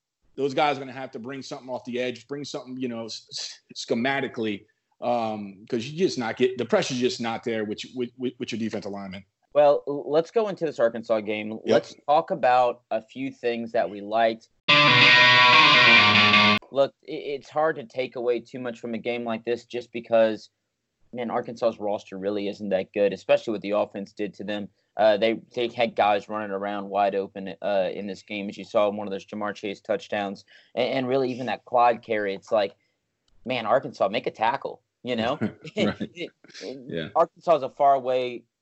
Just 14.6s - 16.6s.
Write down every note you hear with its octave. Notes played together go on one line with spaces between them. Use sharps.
D3
B2
D3
B2
D#3
D3
B2
A#2
G#2
G#2
G#2